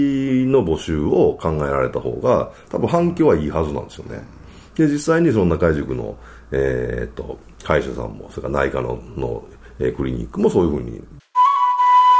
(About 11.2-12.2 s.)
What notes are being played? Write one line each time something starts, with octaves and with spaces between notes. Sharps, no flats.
B5
C#6
B5
B5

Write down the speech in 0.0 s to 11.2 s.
の募集を考えられた方が多分反響はいいはずなんですよねで実際にその中井塾の、えー、っと歯医者さんもそれから内科のの、えー、クリニックもそういうふうに